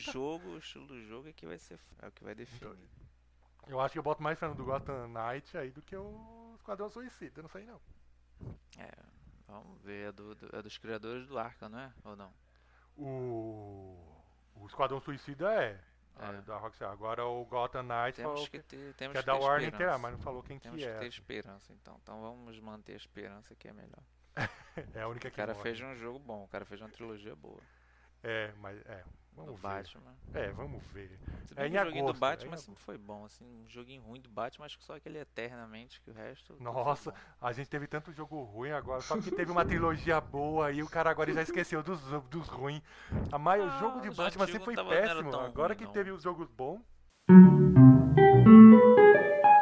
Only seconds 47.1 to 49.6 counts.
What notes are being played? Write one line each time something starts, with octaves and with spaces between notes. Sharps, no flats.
F#3
D2
C3
D#2
G4
B1
A3
B4
G#4
D5
G#5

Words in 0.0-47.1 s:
jogo, o estilo do jogo é que vai ser é o que vai definir. Eu acho que eu boto mais fã do Gotham Knight aí do que o Esquadrão Suicida, não sei não. É, vamos ver, é, do, do- é dos criadores do Arca, não é? Ou não? O, o Esquadrão Suicida é, É. da Rockstar. Agora o Gotham Knight Temos falou que que, ter, temos que é que da ter Warner inteira, mas não falou quem Temos que que ter é. esperança, então. Então vamos manter a esperança que é melhor. É a única O que cara morre. fez um jogo bom, o cara fez uma trilogia boa. É, mas é, Do vamos ver. Batman. É, vamos ver. Se É bem que o joguinho agosto, do Batman é em sempre foi bom, assim, um joguinho ruim do Batman, acho que só aquele eternamente, que o resto. Nossa, a gente teve tanto jogo ruim agora, só que teve uma trilogia boa e o cara agora já esqueceu dos, dos ruins. A maior Ah, jogo de Batman sempre foi péssimo. Agora ruim, que não. teve os jogos bons,